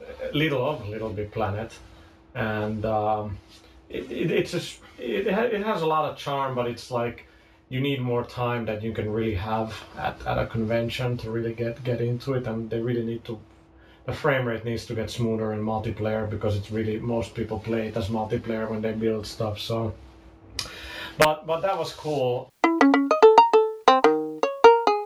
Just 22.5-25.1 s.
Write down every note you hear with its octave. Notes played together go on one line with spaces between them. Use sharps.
E4
C#4
C#4
D#5
A4
A#5
A4
C4
D#3
C#5
A#4
G#4